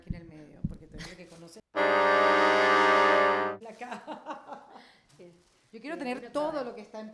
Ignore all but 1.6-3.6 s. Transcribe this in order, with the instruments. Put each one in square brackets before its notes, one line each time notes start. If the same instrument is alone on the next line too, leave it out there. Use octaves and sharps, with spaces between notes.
[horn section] G#2 G3 D4 D#4